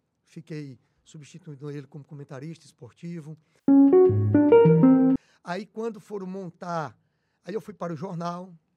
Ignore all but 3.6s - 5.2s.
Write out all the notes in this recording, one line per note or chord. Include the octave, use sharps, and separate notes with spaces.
C#4
F#4
G#2
D4
A#4
E3
C4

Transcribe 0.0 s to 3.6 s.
fiquei substituindo ele como comentarista esportivo.